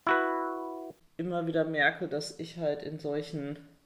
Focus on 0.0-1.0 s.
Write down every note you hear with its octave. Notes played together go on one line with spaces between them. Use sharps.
E4 F#4 B4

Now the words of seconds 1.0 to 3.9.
immer wieder merke, dass ich halt in solchen